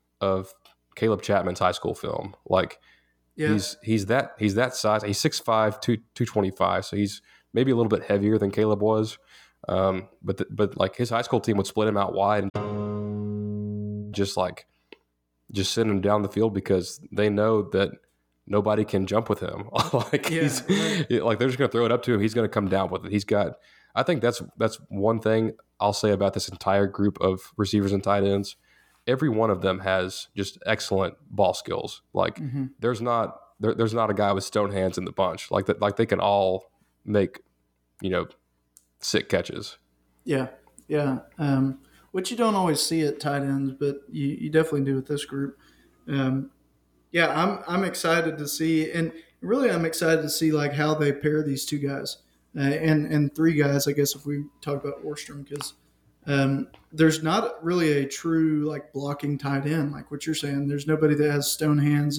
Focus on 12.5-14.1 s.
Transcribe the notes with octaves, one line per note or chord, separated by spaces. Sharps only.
G#2 G#3